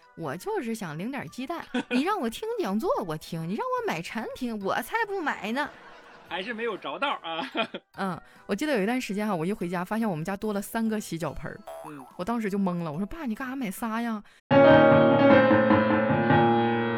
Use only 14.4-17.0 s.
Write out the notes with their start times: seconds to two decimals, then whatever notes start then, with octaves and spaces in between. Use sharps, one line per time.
14.51 A#2 C#4
14.64 D#4
14.70 A#2
14.77 C#4
14.91 A#2
15.11 A#2
15.19 C#4
15.30 A2 C4
15.51 A2
15.70 A2
15.90 A2
16.09 A#2
16.30 A#2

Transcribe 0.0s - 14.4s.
我就是想领点鸡蛋。你让我听讲座我听，你让我买产品我才不买呢。”还是没有着道啊。嗯，我记得有一段时间哈，我一回家发现我们家多了三个洗脚盆儿。嗯，我当时就懵了，我说爸，你干啥买仨呀？